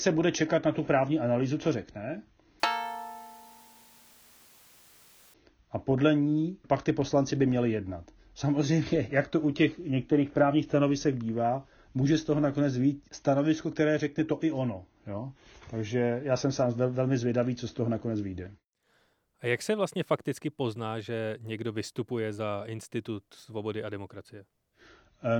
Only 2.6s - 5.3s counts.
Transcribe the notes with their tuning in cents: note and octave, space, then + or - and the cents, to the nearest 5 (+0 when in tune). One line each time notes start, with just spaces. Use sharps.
A#3 +0 A4 +0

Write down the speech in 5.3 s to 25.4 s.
a podle ní pak ty poslanci by měli jednat. Samozřejmě, jak to u těch některých právních stanovisek bývá, může z toho nakonec být stanovisko, které řekne to i ono. Jo? Takže já jsem sám velmi zvědavý, co z toho nakonec vyjde. A jak se vlastně fakticky pozná, že někdo vystupuje za Institut svobody a demokracie? Eh,